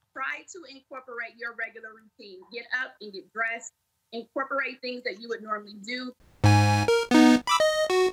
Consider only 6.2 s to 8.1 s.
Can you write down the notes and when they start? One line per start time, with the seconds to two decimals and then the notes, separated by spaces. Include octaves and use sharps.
6.44 G#2 G#5
6.88 A#4
7.11 B3 D#4
7.47 B5 D6 E6
7.60 D#5
7.90 F#4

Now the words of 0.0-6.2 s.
try to incorporate your regular routine. Get up and get dressed. Incorporate things that you would normally do.